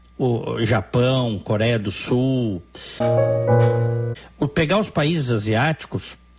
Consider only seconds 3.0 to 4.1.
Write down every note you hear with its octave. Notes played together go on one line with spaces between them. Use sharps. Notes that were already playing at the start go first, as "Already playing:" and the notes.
Already playing: A#2 D#5
C#5
A#2 B4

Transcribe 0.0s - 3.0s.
o Japão, Coreia do Sul,